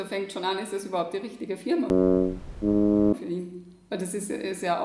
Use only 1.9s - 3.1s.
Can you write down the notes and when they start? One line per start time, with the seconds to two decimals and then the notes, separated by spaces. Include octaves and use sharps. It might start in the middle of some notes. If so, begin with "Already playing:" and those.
Already playing: F#2
2.62 G#2